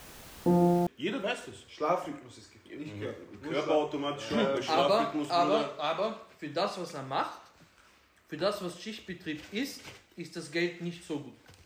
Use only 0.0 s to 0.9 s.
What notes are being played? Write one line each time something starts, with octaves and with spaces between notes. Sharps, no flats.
F3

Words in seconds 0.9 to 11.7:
Jeder weiß das. Schlafrhythmus ist gegeben, nicht Körper. Körper automatisch auch, bei Aber, Schlafrhythmus, Bruder. aber, aber für das, was er macht, für das, was Schichtbetrieb ist, ist das Geld nicht so gut.